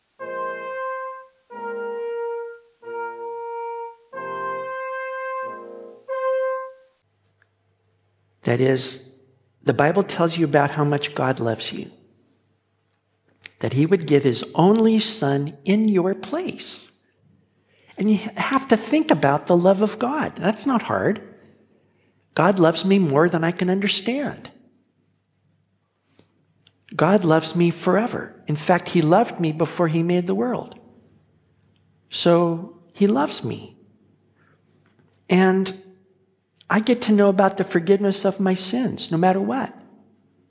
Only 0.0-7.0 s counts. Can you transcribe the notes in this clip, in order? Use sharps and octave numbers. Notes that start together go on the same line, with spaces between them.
A#2 F3 G#3 C5
A#2 G#3 C4 A#4
A#2 A#3 A#4
A#4
C3 F3 A#3 C5
A#2 G#3 C4
C5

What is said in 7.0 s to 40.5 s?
That is, the Bible tells you about how much God loves you, that He would give His only Son in your place. And you have to think about the love of God. That's not hard. God loves me more than I can understand. God loves me forever. In fact, He loved me before He made the world. So He loves me. And I get to know about the forgiveness of my sins no matter what.